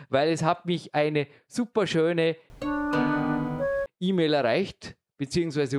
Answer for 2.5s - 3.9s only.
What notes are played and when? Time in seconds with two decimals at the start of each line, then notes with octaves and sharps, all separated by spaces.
2.62 D4 C#5
2.93 D3 D#3 B3
3.59 C#5